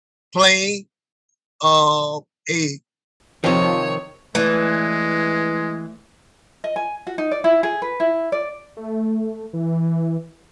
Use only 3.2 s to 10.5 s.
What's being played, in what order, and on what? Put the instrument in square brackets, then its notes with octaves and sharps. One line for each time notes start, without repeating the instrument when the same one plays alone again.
[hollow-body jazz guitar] C3 D#3 [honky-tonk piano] F3 [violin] C#5
[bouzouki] E3 [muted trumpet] G#3 [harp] A3 D5
[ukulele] D#5
G#5
F#4
D#4
D5
E4
G#4
B4
E4
D5
[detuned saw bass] A3
E3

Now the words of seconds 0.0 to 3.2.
plane, uh, a